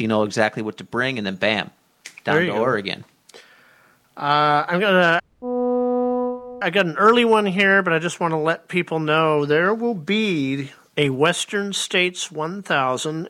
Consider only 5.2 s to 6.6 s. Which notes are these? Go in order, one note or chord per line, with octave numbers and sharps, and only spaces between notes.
B3